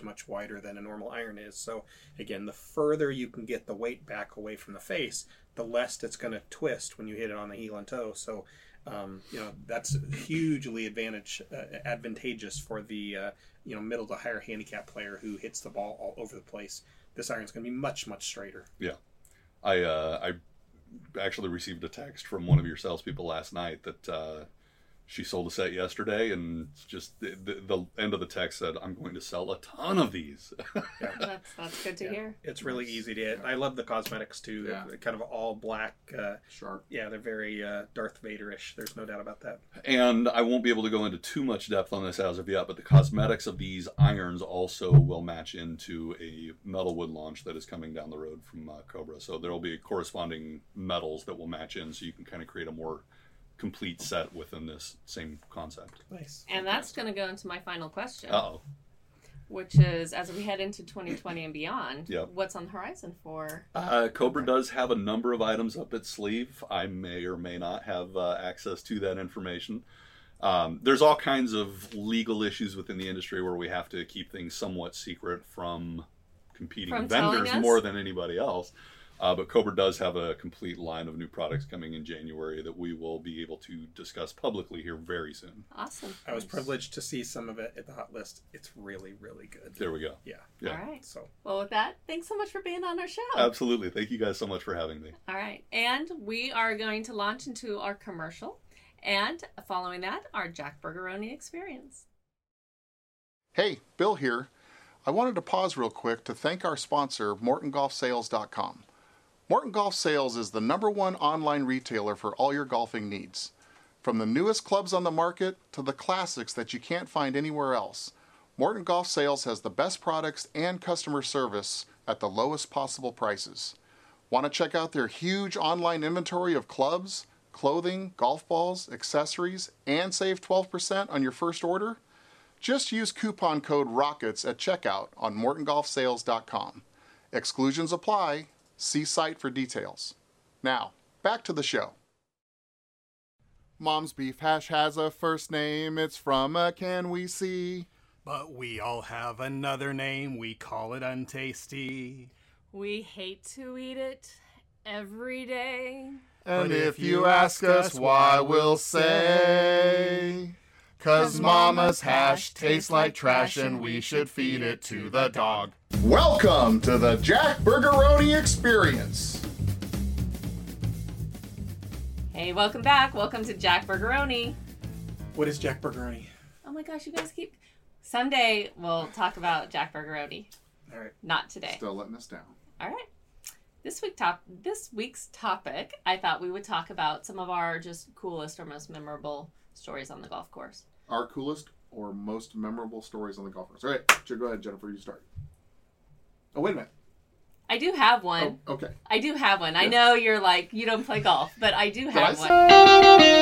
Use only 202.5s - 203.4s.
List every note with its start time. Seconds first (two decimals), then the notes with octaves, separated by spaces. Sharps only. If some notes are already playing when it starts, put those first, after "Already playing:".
Already playing: F4
202.71 G4
202.86 G4
203.03 G4
203.19 D#4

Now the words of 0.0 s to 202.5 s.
much wider than a normal iron is. So, again, the further you can get the weight back away from the face, the less it's going to twist when you hit it on the heel and toe. So, Um, you know that's hugely advantage uh, advantageous for the uh, you know middle to higher handicap player who hits the ball all over the place. This iron's going to be much much straighter. Yeah, I uh, I actually received a text from one of your salespeople last night that uh, she sold a set yesterday, and just the, the, the end of the text said, "I'm going to sell a ton of these." That's that's good to hear. It's really easy to hit. I love the cosmetics too. Yeah. They're kind of all black. Uh, Sharp. yeah, they're very uh, Darth Vader-ish. There's no doubt about that. and I won't be able to go into too much depth on this as of yet, but the cosmetics of these irons also will match into a metalwood launch that is coming down the road from uh, Cobra. So there will be corresponding metals that will match in, so you can kind of create a more complete set within this same concept. Nice. And that's going to go into my final question, Uh oh. which is as we head into 2020 and beyond, Yep. what's on the horizon for? Uh, Cobra does have a number of items up its sleeve. I may or may not have uh, access to that information. Um, there's all kinds of legal issues within the industry where we have to keep things somewhat secret from competing From vendors more than anybody else. Uh, but Cobra does have a complete line of new products coming in January that we will be able to discuss publicly here very soon. Awesome. I was privileged to see some of it at the hot list. It's really really good. There we go. Yeah. Yeah. All right. So Well, with that, thanks so much for being on our show. Absolutely. Thank you guys so much for having me. All right. And we are going to launch into our commercial. And following that, our Jack Bergeroni experience. Hey, Bill here. I wanted to pause real quick to thank our sponsor, MortonGolfSales.com. Morton Golf Sales is the number one online retailer for all your golfing needs. From the newest clubs on the market to the classics that you can't find anywhere else, Morton Golf Sales has the best products and customer service at the lowest possible prices. Want to check out their huge online inventory of clubs, clothing, golf balls, accessories, and save 12% on your first order? Just use coupon code ROCKETS at checkout on MortonGolfSales.com. Exclusions apply. See site for details. Now, back to the show. Mom's Beef Hash has a first name. It's from a can we see. But we all have another name, we call it untasty. We hate to eat it every day. And if you ask us why, we'll say. Cause Mama's hash tastes like trash and we should feed it to the dog. Welcome to the Jack Burgeroni Experience. Hey, welcome back. Welcome to Jack Bergeroni. what is Jack Bergeroni? Oh my gosh, you guys keep. Someday we'll talk about Jack Bergeroni. All right. Not today. Still letting us down. All right. This week top this week's topic, I thought we would talk about some of our just coolest or most memorable stories on the golf course. Our coolest or most memorable stories on the golf course. All right, so go ahead, Jennifer. You start. Oh, wait a minute. I do have one. Oh, okay. I do have one. I know you're like you don't play golf, but I do Did I have say